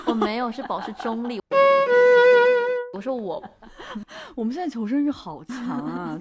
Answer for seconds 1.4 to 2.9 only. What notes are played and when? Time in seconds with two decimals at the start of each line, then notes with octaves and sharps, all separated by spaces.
1.53 C#5
1.89 B4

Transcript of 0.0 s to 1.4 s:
我没有，是保持中立。